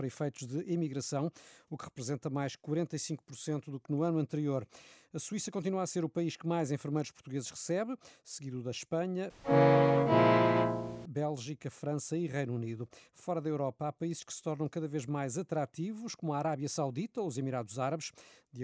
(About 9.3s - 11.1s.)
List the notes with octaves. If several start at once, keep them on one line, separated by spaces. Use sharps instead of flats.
C#3 E3 A#3 C#4
A#2 F3 G#3 E4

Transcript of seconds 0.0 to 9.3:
efeitos de imigração, o que representa mais 45% do que no ano anterior. A Suíça continua a ser o país que mais enfermeiros portugueses recebe, seguido da Espanha,